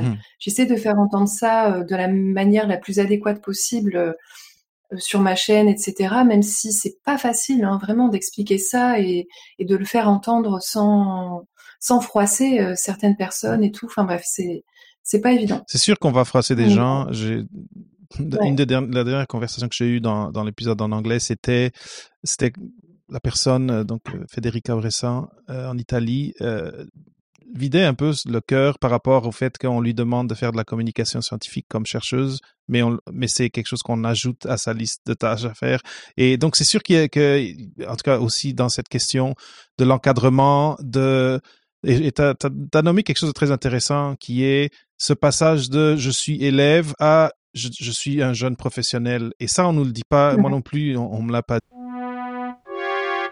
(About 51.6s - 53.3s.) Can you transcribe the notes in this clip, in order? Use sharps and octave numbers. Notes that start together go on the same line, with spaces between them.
B3
F4 G4 C#5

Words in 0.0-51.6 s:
Mhm. J'essaie de faire entendre ça euh, de la manière la plus adéquate possible sur ma chaîne, etc. Même si c'est pas facile, hein, vraiment, d'expliquer ça et, et, de le faire entendre sans sans froisser certaines personnes et tout. Enfin bref, c'est c'est pas évident. C'est sûr qu'on va froisser des gens. J'ai une des dernières, la dernière conversation que j'ai eue dans, dans l'épisode en anglais, c'était c'était la personne euh, donc euh, Federica Bressan euh, en Italie. vider un peu le cœur par rapport au fait qu'on lui demande de faire de la communication scientifique comme chercheuse, mais on, mais c'est quelque chose qu'on ajoute à sa liste de tâches à faire. Et donc c'est sûr qu'il y a que, en tout cas aussi dans cette question de l'encadrement, de et tu as, nommé quelque chose de très intéressant qui est ce passage de je suis élève à je, je, suis un jeune professionnel. Et ça, on nous le dit pas, moi non plus, on, on me l'a pas